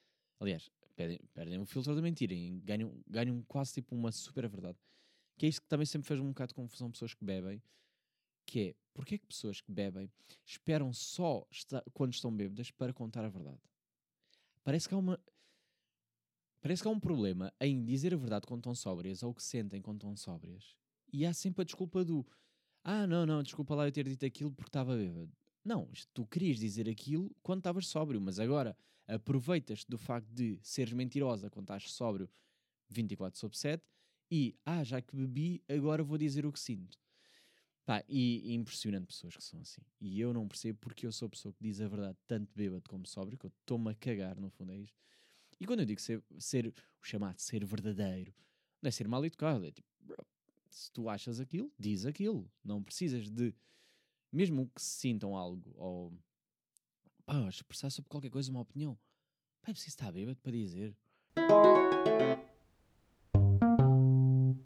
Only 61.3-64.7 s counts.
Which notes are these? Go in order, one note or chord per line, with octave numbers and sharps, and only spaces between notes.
E4
G#3
F#4
C#5
G#5
A3
C3
G2
A#3
C3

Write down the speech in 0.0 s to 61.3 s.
aliás, perdem, perdem um filtro da mentira e ganham, ganham quase tipo uma super verdade. Que é isto que também sempre fez um bocado de confusão pessoas que bebem, que é, porque é que pessoas que bebem esperam só quando estão bêbadas para contar a verdade? Parece que há uma... Parece que há um problema em dizer a verdade quando estão sóbrias ou o que sentem quando estão sóbrias. E há sempre a desculpa do ah, não, não, desculpa lá eu ter dito aquilo porque estava bêbado. Não, tu querias dizer aquilo quando estavas sóbrio, mas agora aproveitas-te do facto de seres mentirosa quando estás sóbrio 24 sobre 7 e, ah, já que bebi, agora vou dizer o que sinto. Pá, e, e impressionante pessoas que são assim. E eu não percebo porque eu sou a pessoa que diz a verdade tanto bêbado como sóbrio, que eu estou-me a cagar, no fundo é isto. E quando eu digo ser, ser o chamado ser verdadeiro, não é ser mal educado, é tipo, bro, se tu achas aquilo, diz aquilo. Não precisas de, mesmo que sintam algo, ou pá, expressar sobre qualquer coisa uma opinião, pá, é preciso estar bêbado para dizer.